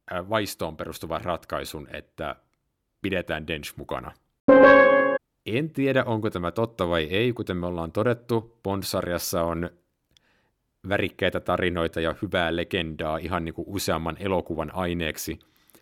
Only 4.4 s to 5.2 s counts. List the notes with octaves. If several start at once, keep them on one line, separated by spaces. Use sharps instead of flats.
C#4 C5
C#5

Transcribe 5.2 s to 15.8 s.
En tiedä, onko tämä totta vai ei, kuten me ollaan todettu, Bond-sarjassa on värikkäitä tarinoita ja hyvää legendaa ihan niin kuin useamman elokuvan aineeksi,